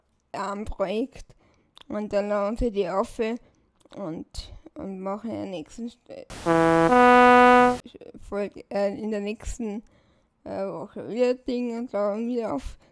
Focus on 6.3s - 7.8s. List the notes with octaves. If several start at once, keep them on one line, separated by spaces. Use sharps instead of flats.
E3
B3